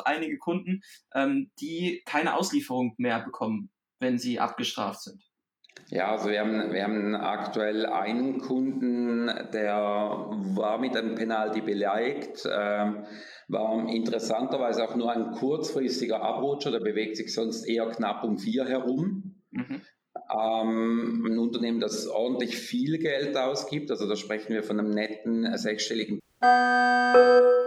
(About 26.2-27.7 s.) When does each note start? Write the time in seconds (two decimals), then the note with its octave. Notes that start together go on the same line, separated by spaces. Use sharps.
26.43 B3 F#5 G6
27.14 B4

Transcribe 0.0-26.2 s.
einige Kunden, ähm, die keine Auslieferung mehr bekommen, wenn sie abgestraft sind. Ja, also wir haben, wir haben aktuell einen Kunden, der war mit einem Penalty beleidigt, ähm, war interessanterweise auch nur ein kurzfristiger Abrutscher, der bewegt sich sonst eher knapp um vier herum. Mhm. Ähm, ein Unternehmen, das ordentlich viel Geld ausgibt, also da sprechen wir von einem netten sechsstelligen